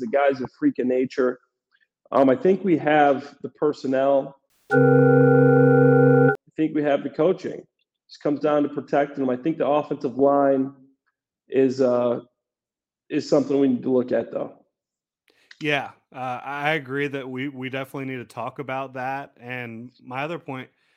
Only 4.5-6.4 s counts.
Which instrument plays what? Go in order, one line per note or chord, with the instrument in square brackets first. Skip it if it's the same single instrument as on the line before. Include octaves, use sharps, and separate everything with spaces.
[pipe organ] C#3 C4 A#4 B4